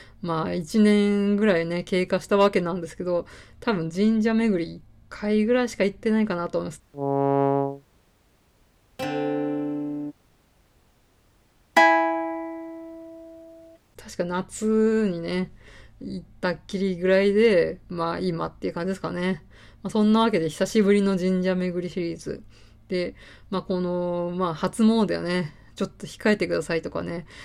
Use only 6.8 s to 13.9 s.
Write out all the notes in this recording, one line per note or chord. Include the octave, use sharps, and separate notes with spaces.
C#3
D3 C4
E4 G#5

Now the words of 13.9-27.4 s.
確か夏にね、行ったっきりぐらいで、まあ今っていう感じですかね。まあ、そんなわけで久しぶりの神社巡りシリーズ。で、まあこの、まあ初詣はね、ちょっと控えてくださいとかね、